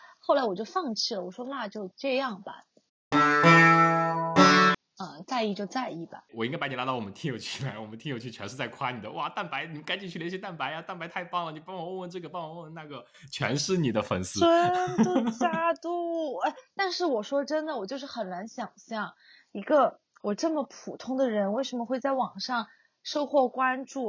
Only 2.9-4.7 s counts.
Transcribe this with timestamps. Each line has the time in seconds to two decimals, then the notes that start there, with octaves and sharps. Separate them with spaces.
3.12 D3
3.43 E3
4.36 D3 F#3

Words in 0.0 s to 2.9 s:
后来我就放弃了，我说那就这样吧。